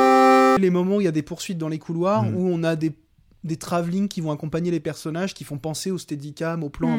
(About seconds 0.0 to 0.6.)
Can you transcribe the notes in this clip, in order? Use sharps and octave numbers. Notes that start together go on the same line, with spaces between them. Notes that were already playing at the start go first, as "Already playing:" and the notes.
Already playing: C4 G4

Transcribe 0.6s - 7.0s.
les moments où il y a des poursuites dans les couloirs, Mm. où on a des des travelling qui vont accompagner les personnages, qui font penser au steadicam, au plan un